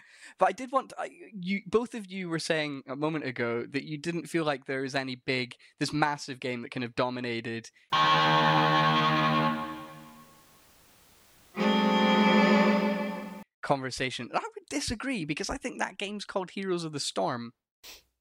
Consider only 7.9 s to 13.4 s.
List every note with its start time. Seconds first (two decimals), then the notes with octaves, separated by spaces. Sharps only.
7.93 D#2 D#3
11.55 F#3 G#3 A3 C4 D4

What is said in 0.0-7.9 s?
I did want I, you. Both of you were saying a moment ago that you didn't feel like there is any big, this massive game that kind of dominated